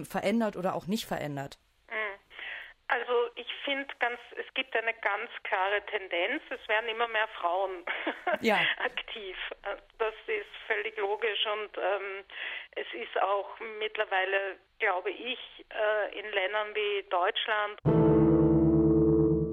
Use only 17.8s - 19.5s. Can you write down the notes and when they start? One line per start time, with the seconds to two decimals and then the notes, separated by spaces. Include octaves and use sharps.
17.85 D2 D#3 E3 A3 A4